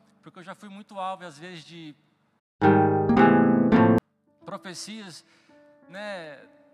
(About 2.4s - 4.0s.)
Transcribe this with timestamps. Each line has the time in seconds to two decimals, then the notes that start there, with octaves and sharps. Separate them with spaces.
2.61 G#2 D#3 G3
3.09 A#3
3.17 C3 E3 G#3 A3 B3
3.72 A2 F3 A3 A#3 C4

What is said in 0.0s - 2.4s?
porque eu já fui muito alvo, às vezes, de